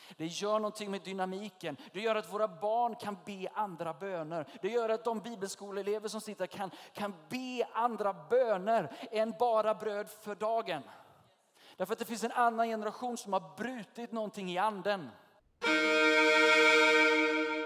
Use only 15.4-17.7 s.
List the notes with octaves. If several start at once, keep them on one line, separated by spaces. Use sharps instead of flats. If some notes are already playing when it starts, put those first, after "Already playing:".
D#4 A#4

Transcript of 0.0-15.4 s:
Det gör någonting med dynamiken. Det gör att våra barn kan be andra böner. Det gör att de bibelskoleelever som sitter kan, kan be andra böner än bara bröd för dagen. Därför att det finns en annan generation som har brutit någonting i anden.